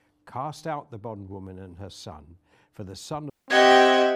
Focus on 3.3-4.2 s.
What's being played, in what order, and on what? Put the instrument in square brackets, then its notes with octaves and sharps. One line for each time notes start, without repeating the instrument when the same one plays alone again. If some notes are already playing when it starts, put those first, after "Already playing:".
[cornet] C4 [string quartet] G4 E5 G5 [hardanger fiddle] D#5 F#5 [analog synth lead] G#6